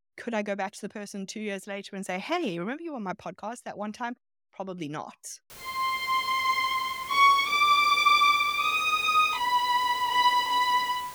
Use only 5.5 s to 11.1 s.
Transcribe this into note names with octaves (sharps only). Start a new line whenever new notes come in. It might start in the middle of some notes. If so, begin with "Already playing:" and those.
C6
C#6
D6
D#6
B5
B5
B5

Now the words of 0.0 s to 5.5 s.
could I go back to the person two years later and say, hey, remember you on my podcast that one time? Probably not.